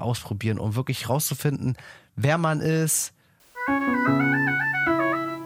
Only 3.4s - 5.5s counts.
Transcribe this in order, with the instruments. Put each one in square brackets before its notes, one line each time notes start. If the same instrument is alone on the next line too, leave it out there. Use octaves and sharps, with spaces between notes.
[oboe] B4
[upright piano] C#4 [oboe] C#5
[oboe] C#5
[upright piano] B3
[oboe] B4
[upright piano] C#3 [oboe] E5
[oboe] F#5
A5
F#5
A5
F#5
[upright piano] E4 [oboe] E5
[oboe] C#5
E5
E5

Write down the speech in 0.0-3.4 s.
ausprobieren, um wirklich rauszufinden, wer man ist,